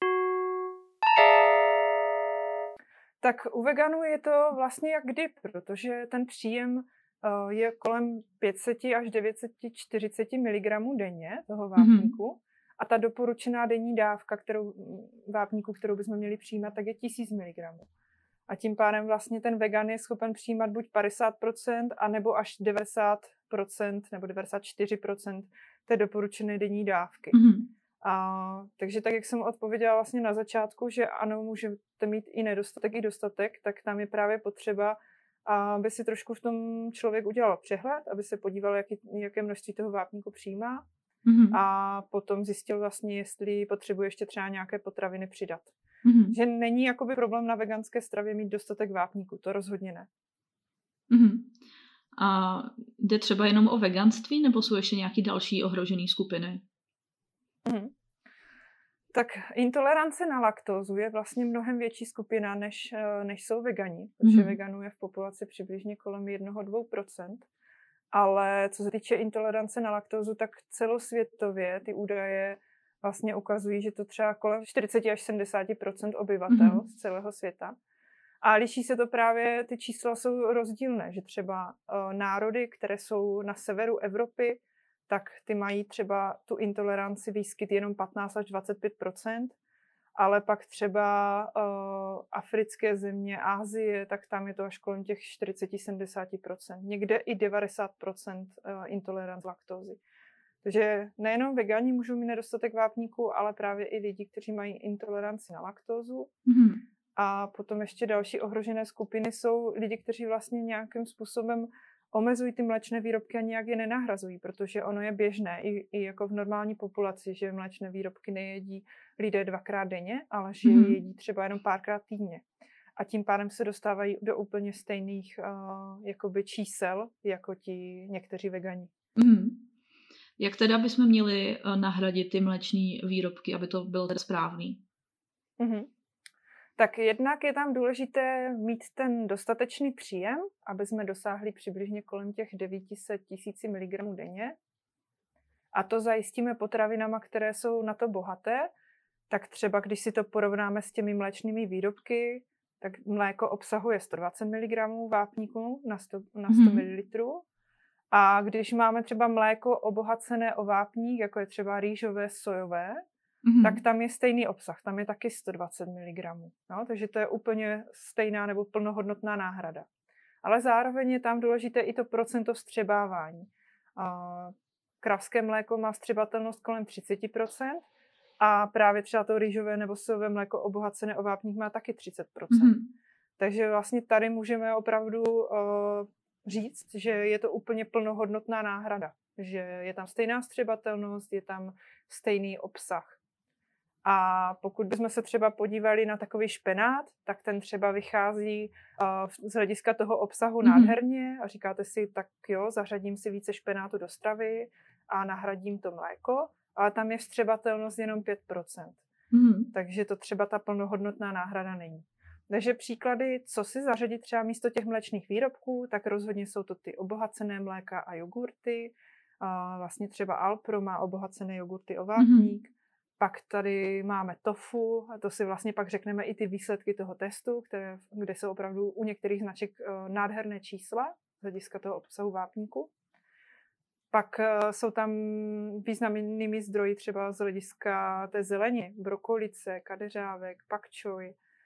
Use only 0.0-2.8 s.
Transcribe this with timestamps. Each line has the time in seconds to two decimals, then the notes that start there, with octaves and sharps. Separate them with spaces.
0.02 F#4
1.03 A5 A#5
1.16 G#4 D5 E5 F5 A#5 C#7